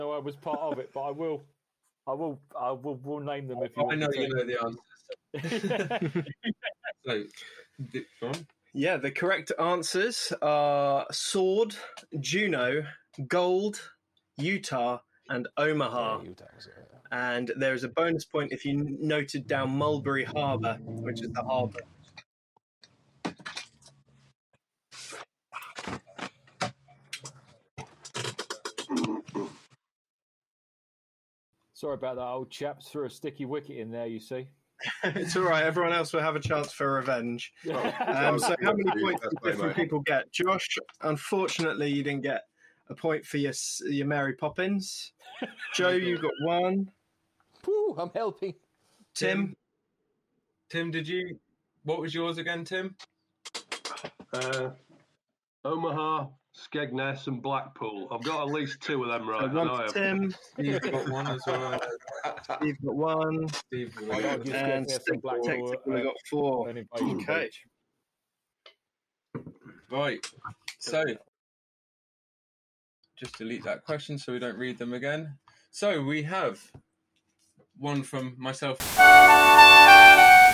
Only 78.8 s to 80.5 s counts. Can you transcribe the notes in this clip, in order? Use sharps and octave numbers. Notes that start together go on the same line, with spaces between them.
A3 D4 F#4 F#5
A5
A5
G5
F#5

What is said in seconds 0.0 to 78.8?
know I was part of it, but I will. I will. I will. Will name them if you I want know me you know the answers. So, d- Yeah, the correct answers are Sword, Juno, Gold, Utah, and Omaha. Yeah, Utah was yeah. And there is a bonus point if you noted down Mulberry Harbour, which is the harbour. Sorry about that, old chaps. Threw a sticky wicket in there. You see. it's all right. Everyone else will have a chance for revenge. Um, so, how many points did different people get? Josh, unfortunately, you didn't get a point for your your Mary Poppins. Joe, you got one. Woo, I'm helping. Tim, Tim, did you? What was yours again, Tim? Uh, Omaha, Skegness, and Blackpool. I've got at least two of them right. so I know I one have. for Tim. Steve got one as well. You've got one, Steve, I'll got give and Skegness and Blackpool, we got four. Okay. right. So, just delete that question so we don't read them again. So we have one from myself